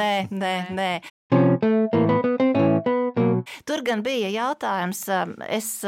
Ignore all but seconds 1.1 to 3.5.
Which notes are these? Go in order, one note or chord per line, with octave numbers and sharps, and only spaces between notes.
C3 F3 C#4
A3
A2 E3 A#3
B3
B3
C4
A2 E3 C#4
B3
B2 F#3 A#3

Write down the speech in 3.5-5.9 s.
Tur gan bija jautājums, um, es